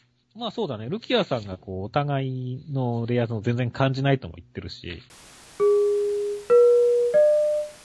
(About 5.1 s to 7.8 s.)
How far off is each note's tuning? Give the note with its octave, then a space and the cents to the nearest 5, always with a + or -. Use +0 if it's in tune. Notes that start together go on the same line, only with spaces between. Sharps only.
G#4 -20
B4 -45
D5 +40